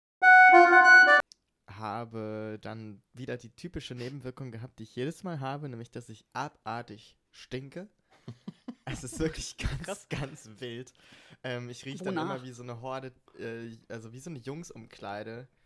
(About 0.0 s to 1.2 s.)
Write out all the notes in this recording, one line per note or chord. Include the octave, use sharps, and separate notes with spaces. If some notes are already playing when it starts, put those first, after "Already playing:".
F#5
F4
F#5
F#6
D5